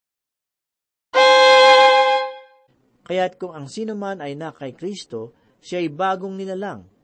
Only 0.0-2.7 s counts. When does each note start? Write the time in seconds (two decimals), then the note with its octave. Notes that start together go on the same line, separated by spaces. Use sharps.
1.14 C5 G#5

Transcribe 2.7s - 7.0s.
Kaya't kung ang sino man ay na kay Kristo, siya ay bagong nilalang.